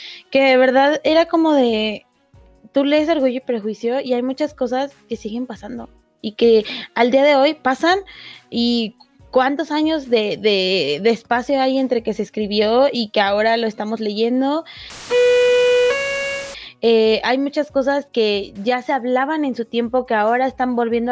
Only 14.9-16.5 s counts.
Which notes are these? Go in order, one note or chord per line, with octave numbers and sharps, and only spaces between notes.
B4
C#5